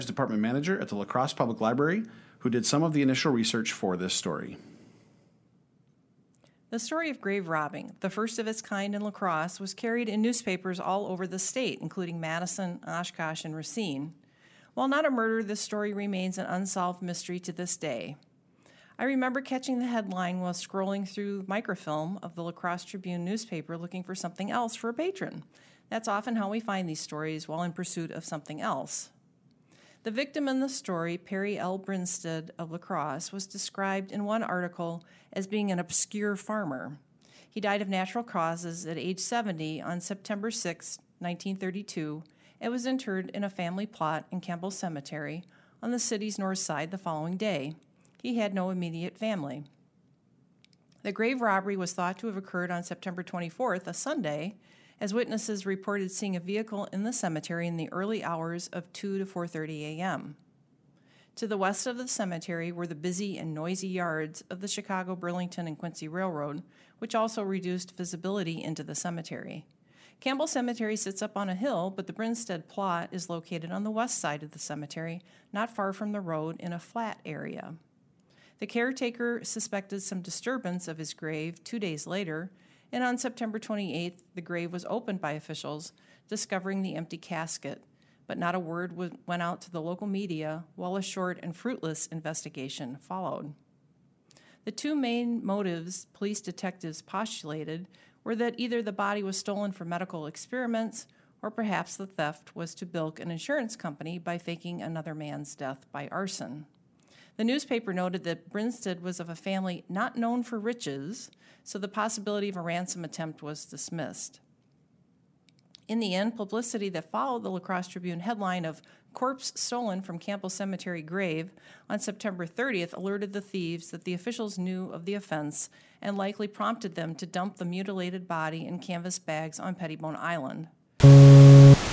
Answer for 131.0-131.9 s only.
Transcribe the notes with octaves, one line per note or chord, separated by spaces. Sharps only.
C#3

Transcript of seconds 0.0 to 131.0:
Department Manager at the La Crosse Public Library, who did some of the initial research for this story. The story of grave robbing, the first of its kind in La Crosse, was carried in newspapers all over the state, including Madison, Oshkosh, and Racine. While not a murder, this story remains an unsolved mystery to this day. I remember catching the headline while scrolling through microfilm of the La Crosse Tribune newspaper looking for something else for a patron. That's often how we find these stories while in pursuit of something else. The victim in the story, Perry L. Brinstead of La Crosse, was described in one article as being an obscure farmer. He died of natural causes at age 70 on September 6, 1932, and was interred in a family plot in Campbell Cemetery on the city's north side the following day. He had no immediate family. The grave robbery was thought to have occurred on September 24th, a Sunday, as witnesses reported seeing a vehicle in the cemetery in the early hours of 2 to 4:30 a.m. To the west of the cemetery were the busy and noisy yards of the Chicago, Burlington, and Quincy Railroad, which also reduced visibility into the cemetery. Campbell Cemetery sits up on a hill, but the Brinstad plot is located on the west side of the cemetery, not far from the road in a flat area. The caretaker suspected some disturbance of his grave two days later and on September 28th, the grave was opened by officials, discovering the empty casket, but not a word went out to the local media while a short and fruitless investigation followed. The two main motives police detectives postulated were that either the body was stolen for medical experiments or perhaps the theft was to bilk an insurance company by faking another man's death by arson. The newspaper noted that Brinstead was of a family not known for riches, so the possibility of a ransom attempt was dismissed. In the end, publicity that followed the La Crosse Tribune headline of Corpse Stolen from Campbell Cemetery Grave on September 30th alerted the thieves that the officials knew of the offense and likely prompted them to dump the mutilated body in canvas bags on Pettibone Island.